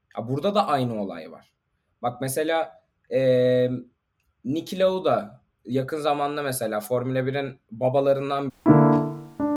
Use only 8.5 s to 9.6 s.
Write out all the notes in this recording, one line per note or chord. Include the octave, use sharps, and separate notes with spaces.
D3 A#3 E4
D4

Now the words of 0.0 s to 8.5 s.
Ya burada da aynı olay var. Bak mesela e, Niki Lauda yakın zamanda mesela Formula 1'in babalarından